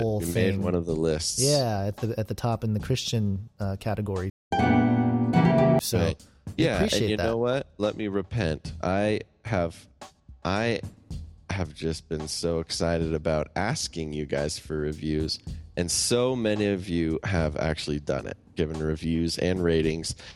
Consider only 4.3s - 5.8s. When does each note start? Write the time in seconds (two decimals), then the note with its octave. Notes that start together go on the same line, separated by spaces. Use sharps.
4.52 G5
4.59 A#2 G3 B3 D4 F#5
5.33 C#3 E3 G3 A#3 E4 F#5
5.45 G4
5.58 G4